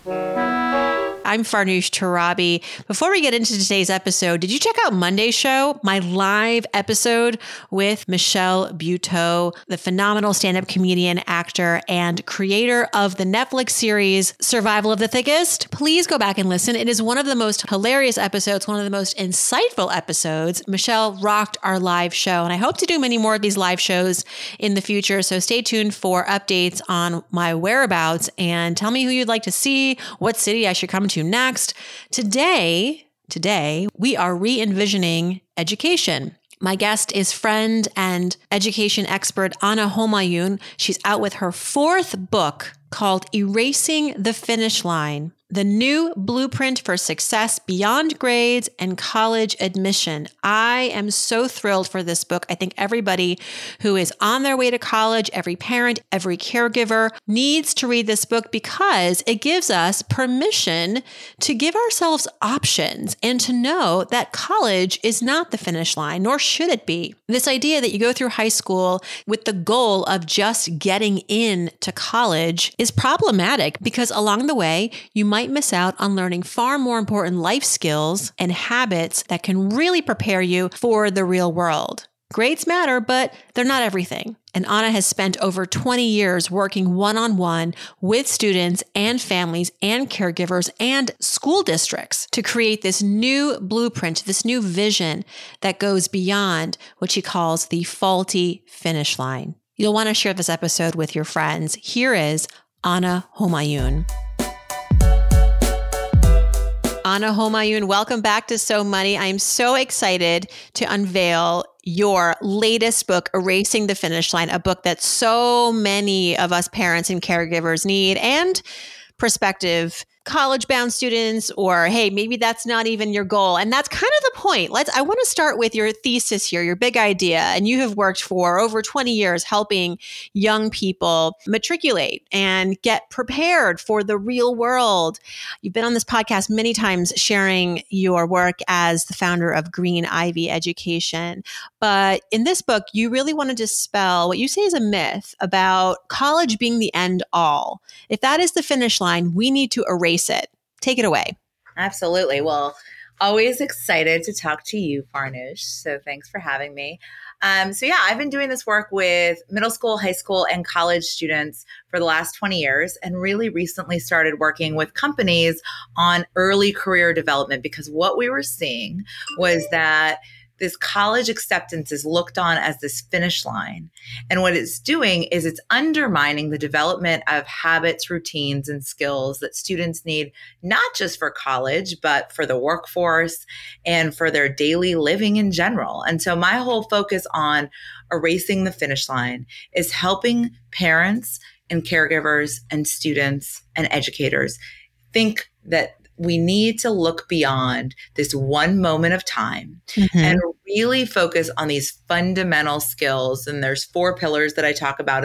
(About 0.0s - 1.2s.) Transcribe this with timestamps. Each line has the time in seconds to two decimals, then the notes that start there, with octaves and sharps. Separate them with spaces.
0.06 D#3 F#3 C#5
0.36 B3 E4
0.72 A#4 C#5 G#5
0.96 G4